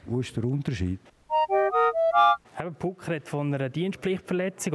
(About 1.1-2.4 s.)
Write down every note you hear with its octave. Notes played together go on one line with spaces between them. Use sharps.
D#5 A#5
G4 D#5 G5
A#4 F#5 D#6
E5
F5 G#5 D6 F6